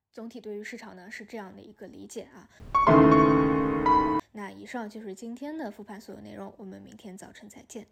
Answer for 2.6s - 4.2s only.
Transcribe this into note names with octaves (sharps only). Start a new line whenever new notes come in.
C#6
D#2 C#3 E3 A3 C6
C#6
B5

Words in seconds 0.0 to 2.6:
总体对于市场呢是这样的一个理解啊。